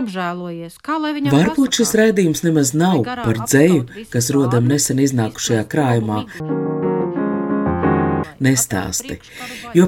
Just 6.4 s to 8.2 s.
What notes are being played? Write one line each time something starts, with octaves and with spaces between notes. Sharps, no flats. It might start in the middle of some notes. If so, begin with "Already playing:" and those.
Already playing: D#3
F#3 A#3 C#4
D#3
F#3 A#3 C#4
F3
G#3 C#4
F3
G#3 C#4
F2
D#3 G#3 C#4 F#4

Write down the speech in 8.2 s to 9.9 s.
nestāsti, jo